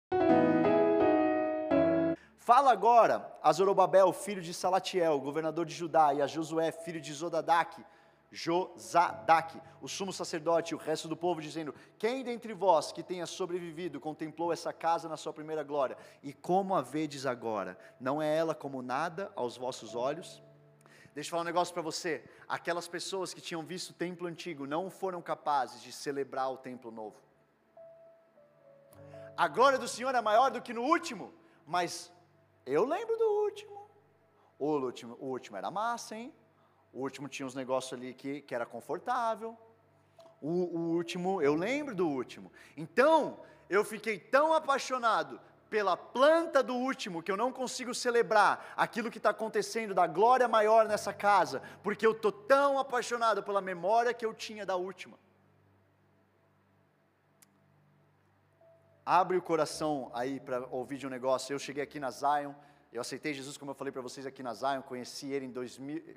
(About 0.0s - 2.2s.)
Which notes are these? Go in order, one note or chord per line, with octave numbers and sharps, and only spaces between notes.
F#4
E4
A2 E3 B3 D#4
E4 G#4
D#4 F#4
F#2 E3 C#4 E4